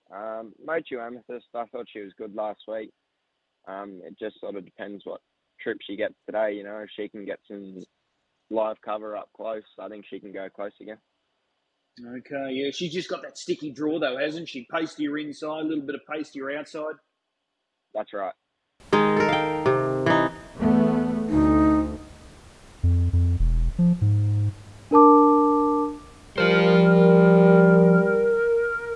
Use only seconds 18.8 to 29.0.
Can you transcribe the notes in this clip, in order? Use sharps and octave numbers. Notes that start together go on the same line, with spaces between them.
D#3 G#3 D#4
A4 A#4
F5 G5
C3
E3 D#4
E2 A3 B3
D2 D#4
F2
F2
E1
F3
G#2
D4 A#4 A5 D6
F3 G3 A#4 C5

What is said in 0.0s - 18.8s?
Um, Motu Amethyst, I thought she was good last week. Um, it just sort of depends what trip she gets today. You know, if she can get some live cover up close, I think she can go close again. Okay, yeah, she's just got that sticky draw though, hasn't she? Pastier inside, a little bit of pastier outside. That's right.